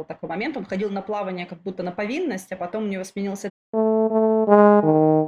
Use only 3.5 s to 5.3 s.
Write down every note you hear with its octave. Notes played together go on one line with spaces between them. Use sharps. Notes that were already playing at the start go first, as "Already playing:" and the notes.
A3
A3
G#3
D#3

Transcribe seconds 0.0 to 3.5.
такой момент, он ходил на плавание как будто на повинность, а потом у него сменился